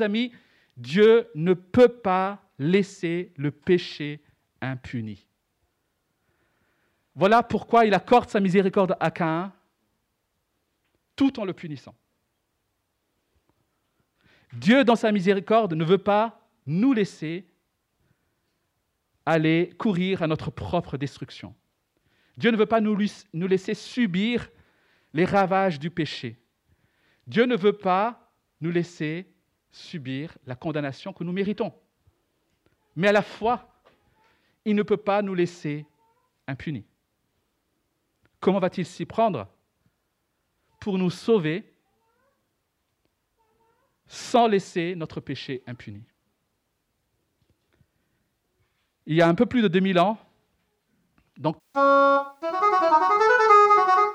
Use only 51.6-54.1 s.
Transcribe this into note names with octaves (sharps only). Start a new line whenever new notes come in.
C#4
E4
F#4
G#4
F#4
E4
D#4
F#4
G#4
A4
B4
A4
G#4
G#4
F#4
F#4
G#4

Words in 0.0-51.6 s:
amis, Dieu ne peut pas laisser le péché impuni. Voilà pourquoi il accorde sa miséricorde à Caïn tout en le punissant. Dieu, dans sa miséricorde, ne veut pas nous laisser aller courir à notre propre destruction. Dieu ne veut pas nous, laisser subir les ravages du péché. Dieu ne veut pas nous laisser subir la condamnation que nous méritons. Mais à la fois, il ne peut pas nous laisser impunis. Comment va-t-il s'y prendre Pour nous sauver sans laisser notre péché impuni? Il y a un peu plus de 2000 ans, donc